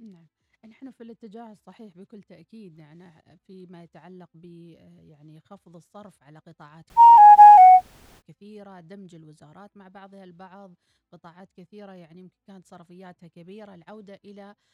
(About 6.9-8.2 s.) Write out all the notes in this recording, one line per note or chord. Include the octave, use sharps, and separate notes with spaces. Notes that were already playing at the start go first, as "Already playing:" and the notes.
A#5
G#5
G#5
F#5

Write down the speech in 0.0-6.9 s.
نعم. نحن في الاتجاه الصحيح بكل تأكيد يعني فيما يتعلق ب يعني خفض الصرف على قطاعات